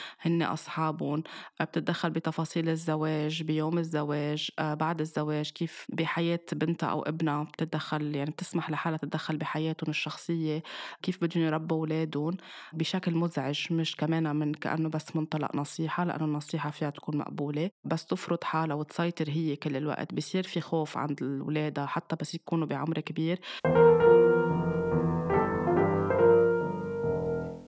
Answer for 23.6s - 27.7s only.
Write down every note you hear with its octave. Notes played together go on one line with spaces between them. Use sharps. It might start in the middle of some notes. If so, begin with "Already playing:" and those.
E2 C5
A#4
A4
A#4
F3
F1
E2
G4
G1 A4
F4
G2 G4
C5
F3 A#4
G1
E1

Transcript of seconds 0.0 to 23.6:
هن أصحابهم؟ بتتدخل بتفاصيل الزواج بيوم الزواج بعد الزواج كيف بحياة بنتها أو ابنها بتتدخل؟ يعني بتسمح لحالها تتدخل بحياتهم الشخصية. كيف بدهم يربوا أولادهم؟ بشكل مزعج مش كمان من كأنه انه بس منطلق نصيحة لأنه النصيحة فيها تكون مقبولة. بس تفرض حالها وتسيطر هي كل الوقت. بصير في خوف عند الولاد حتى بس يكونوا بعمر كبير